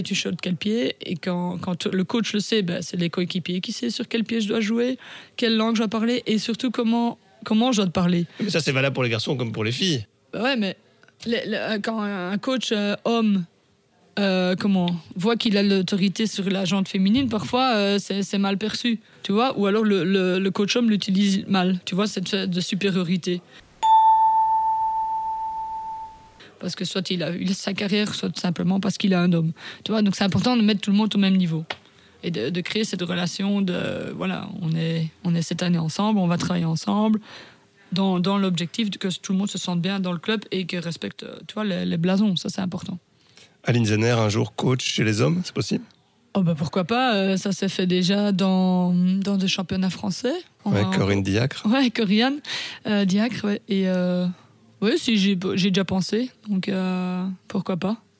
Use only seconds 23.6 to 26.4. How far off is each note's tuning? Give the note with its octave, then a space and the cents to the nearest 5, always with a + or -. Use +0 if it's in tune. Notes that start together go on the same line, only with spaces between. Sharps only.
A5 +10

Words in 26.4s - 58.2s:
parce que soit il a eu sa carrière, soit simplement parce qu'il est un homme, tu vois, donc c'est important de mettre tout le monde au même niveau. Et de, créer cette relation de voilà, on est on est cette année ensemble, on va travailler ensemble. Dans, dans l'objectif que tout le monde se sente bien dans le club et que respecte tu vois, les, les blasons, ça c'est important. Aline Zenner, un jour coach chez les hommes, c'est possible? Oh bah pourquoi pas, euh, ça s'est fait déjà dans, dans des championnats français. Ouais, Corinne Diacre. Ouais, Corinne euh, Diacre, ouais. Et euh, ouais, si j'ai déjà pensé, donc pourquoi pas.